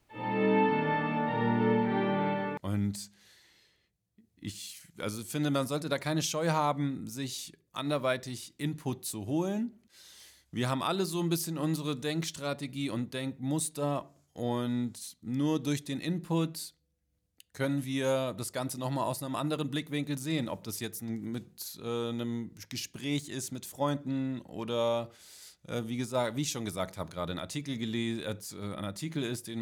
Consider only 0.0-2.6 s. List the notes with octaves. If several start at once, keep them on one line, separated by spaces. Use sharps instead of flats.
A#2 G3 C4 D#4 A4 A5
D#3 A#3 D4
A#2 G3 D4 A#4 A#5
A4 A5
D#3 G3 D4 G4 G5
A4 A5